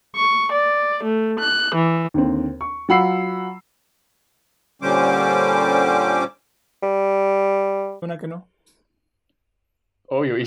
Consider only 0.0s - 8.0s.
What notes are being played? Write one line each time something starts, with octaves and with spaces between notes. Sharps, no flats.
C#6
D5
A3
F#6
E3
D#2 D3 C4
C#6
F#3 F4 F#5 B5 E6 C7
A#2 D3 G3 C#4 C5 D6
G3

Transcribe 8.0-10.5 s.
una que no. Obvio, y O